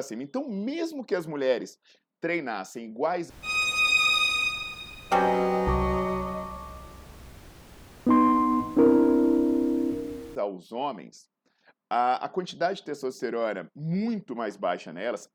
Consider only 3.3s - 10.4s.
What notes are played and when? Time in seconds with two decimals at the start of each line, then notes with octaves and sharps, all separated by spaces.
3.46 D#6
5.12 F#3 G3 C4 C#4 B4 D#5 G#5
5.67 C2 A5 C#6 D6
8.07 B3 D#4 C6
8.77 C4 D4 E4 A#4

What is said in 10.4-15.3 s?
aos homens, a, a, quantidade de testosterona muito mais baixa nelas